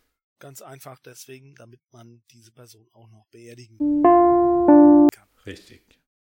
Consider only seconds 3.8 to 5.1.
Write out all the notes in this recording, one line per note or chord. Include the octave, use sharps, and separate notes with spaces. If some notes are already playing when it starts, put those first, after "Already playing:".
Already playing: D4
F4
D4